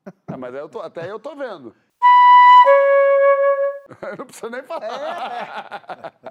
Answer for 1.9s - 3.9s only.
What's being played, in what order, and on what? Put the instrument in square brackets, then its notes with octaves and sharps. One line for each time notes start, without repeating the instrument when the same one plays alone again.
[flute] B5
C#5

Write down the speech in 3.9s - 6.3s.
Eu não preciso nem falar.